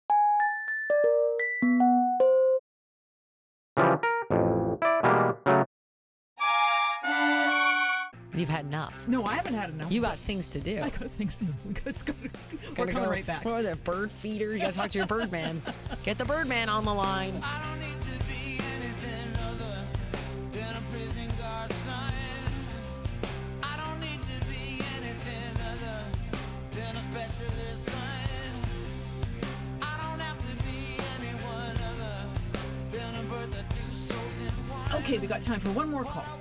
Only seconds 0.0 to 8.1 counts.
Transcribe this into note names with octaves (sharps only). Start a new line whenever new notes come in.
G#5
A6
A6
D5
A#4
B6
B3
F#5
C5
C#3 E3 F3 G3
A#4
A1 F2
E4 D5
B2 E3 G3 G#3 A#3
C#3 F#3 A3
F5 G#5 A#5 D6
D4 F5 F#5 B5
C#6 D7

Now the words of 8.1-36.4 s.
You've had enough. No, I haven't had enough. You got things to do. I got things to do. We got- It's good. We're Gotta coming go. right back. What was the bird feeder? You gotta talk to your bird man. Get the bird man on the line. I Okay, we got time for one more call,